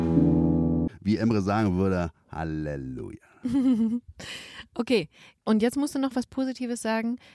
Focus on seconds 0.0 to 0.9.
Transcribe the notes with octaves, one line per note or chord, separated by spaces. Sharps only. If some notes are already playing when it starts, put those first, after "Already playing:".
Already playing: E2 E3
D3